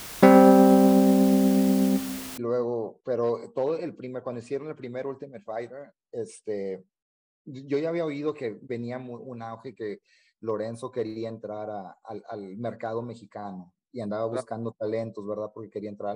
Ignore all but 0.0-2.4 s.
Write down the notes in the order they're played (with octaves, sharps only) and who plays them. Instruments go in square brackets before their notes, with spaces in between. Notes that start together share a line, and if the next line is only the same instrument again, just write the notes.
[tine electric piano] G3 C4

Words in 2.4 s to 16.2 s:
luego, pero todo el primer, cuando hicieron el primer Ultimate Fighter, este, yo ya había oído que venía un auge que Lorenzo quería entrar a, al, al, mercado mexicano y andaba buscando talentos, ¿verdad? Porque quería entrar